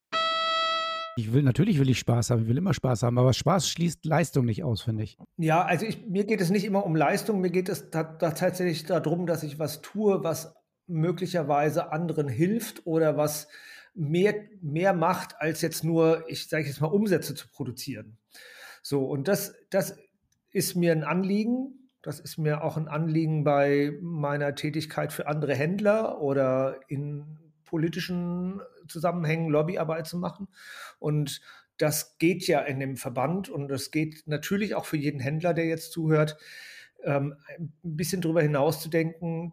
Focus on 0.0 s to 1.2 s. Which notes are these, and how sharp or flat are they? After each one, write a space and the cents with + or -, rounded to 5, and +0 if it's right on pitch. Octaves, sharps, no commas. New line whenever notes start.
E5 -15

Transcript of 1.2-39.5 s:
Ich will, natürlich will ich Spaß haben, ich will immer Spaß haben, aber Spaß schließt Leistung nicht aus, finde ich. Ja, also ich, mir geht es nicht immer um Leistung, mir geht es da, da tatsächlich darum, dass ich was tue, was möglicherweise anderen hilft oder was mehr, mehr macht, als jetzt nur, ich sage jetzt mal, Umsätze zu produzieren. So, und das, das ist mir ein Anliegen. Das ist mir auch ein Anliegen bei meiner Tätigkeit für andere Händler oder in politischen Zusammenhängen Lobbyarbeit zu machen. Und das geht ja in dem Verband und das geht natürlich auch für jeden Händler, der jetzt zuhört, ähm, ein bisschen drüber hinaus zu denken.